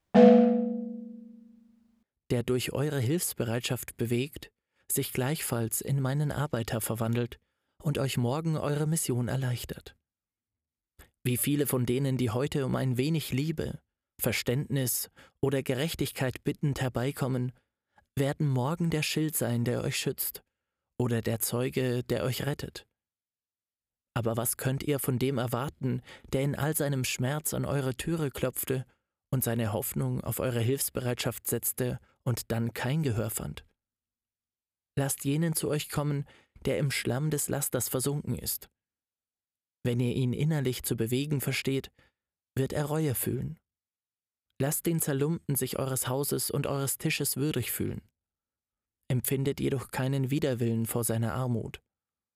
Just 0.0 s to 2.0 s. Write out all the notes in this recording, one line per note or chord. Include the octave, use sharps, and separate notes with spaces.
G#3 A#3 B4 E5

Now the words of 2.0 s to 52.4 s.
der durch eure Hilfsbereitschaft bewegt, sich gleichfalls in meinen Arbeiter verwandelt und euch morgen eure Mission erleichtert. Wie viele von denen, die heute um ein wenig Liebe, Verständnis oder Gerechtigkeit bittend herbeikommen, werden morgen der Schild sein, der euch schützt, oder der Zeuge, der euch rettet. Aber was könnt ihr von dem erwarten, der in all seinem Schmerz an eure Türe klopfte und seine Hoffnung auf eure Hilfsbereitschaft setzte und dann kein Gehör fand? Lasst jenen zu euch kommen, der im Schlamm des Lasters versunken ist. Wenn ihr ihn innerlich zu bewegen versteht, wird er Reue fühlen. Lasst den Zerlumpten sich eures Hauses und eures Tisches würdig fühlen. Empfindet jedoch keinen Widerwillen vor seiner Armut.